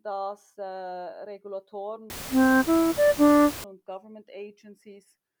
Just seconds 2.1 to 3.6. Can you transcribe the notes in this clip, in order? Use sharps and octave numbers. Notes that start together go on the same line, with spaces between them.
C4
E4
D5
D4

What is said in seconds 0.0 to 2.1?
dass äh, Regulatoren